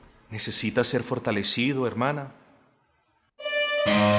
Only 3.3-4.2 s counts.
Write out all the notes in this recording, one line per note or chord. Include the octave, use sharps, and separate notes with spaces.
D5
G#2 D#5